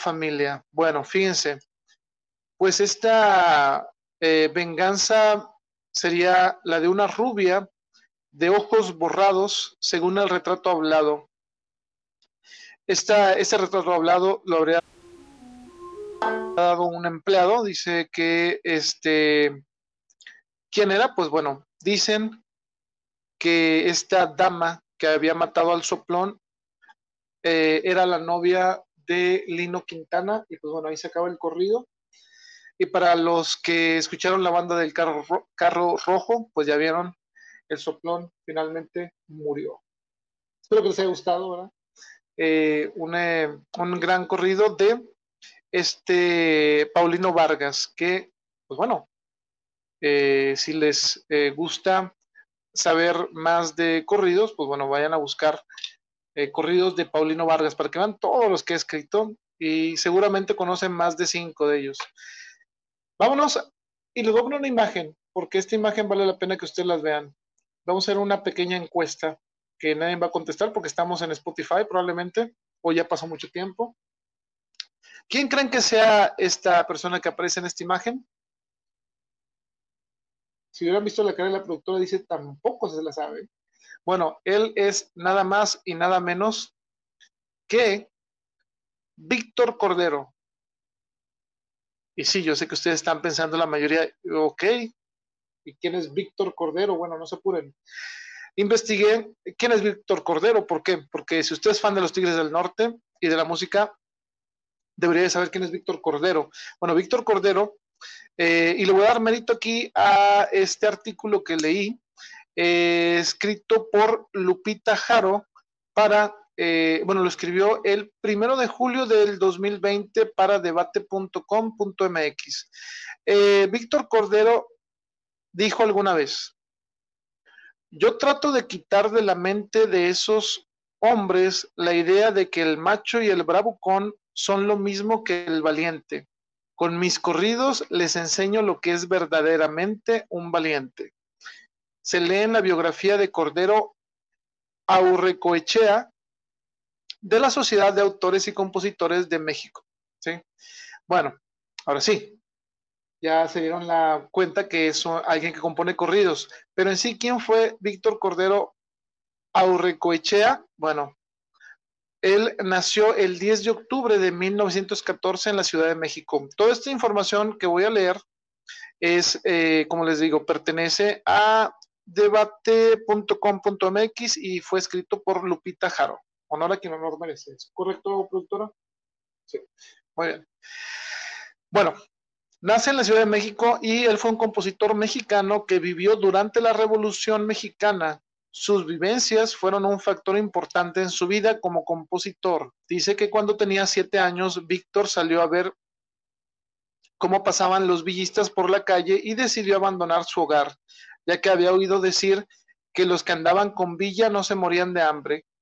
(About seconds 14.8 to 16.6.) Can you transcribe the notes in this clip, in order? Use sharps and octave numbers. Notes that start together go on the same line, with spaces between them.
F4
C#4
B3
F4
G#4
F4
A3 F#4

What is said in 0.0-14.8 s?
familia. Bueno, fíjense, pues esta eh, venganza sería la de una rubia de ojos borrados, según el retrato hablado. Este retrato hablado lo habría